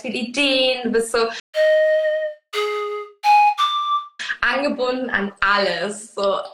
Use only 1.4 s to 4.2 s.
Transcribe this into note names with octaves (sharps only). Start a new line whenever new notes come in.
D#5
G#4
G#5
D6